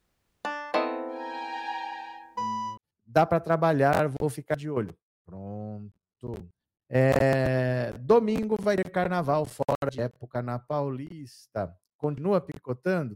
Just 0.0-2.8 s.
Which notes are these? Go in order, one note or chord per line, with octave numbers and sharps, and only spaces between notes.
D4
B3 C4 E4 A4 D#5
G5 G#5 A#5
A2 B5